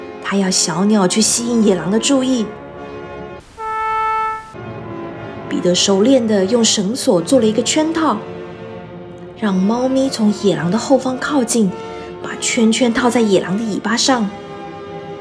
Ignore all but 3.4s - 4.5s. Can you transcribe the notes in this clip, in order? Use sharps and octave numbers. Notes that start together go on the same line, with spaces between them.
A4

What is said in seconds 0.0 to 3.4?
他要小鸟去吸引野狼的注意。